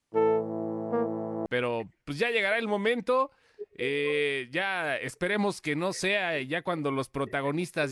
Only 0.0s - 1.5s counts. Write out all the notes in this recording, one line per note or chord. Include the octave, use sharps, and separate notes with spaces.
A2 E3 A4
A#3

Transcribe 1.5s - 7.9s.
Pero pues ya llegará el momento. eh, ya esperemos que no sea ya cuando los protagonistas